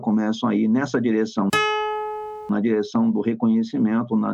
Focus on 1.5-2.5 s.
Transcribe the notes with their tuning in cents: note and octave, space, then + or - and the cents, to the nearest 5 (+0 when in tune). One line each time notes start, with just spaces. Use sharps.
G#4 +45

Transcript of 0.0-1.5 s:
começam a ir nessa direção,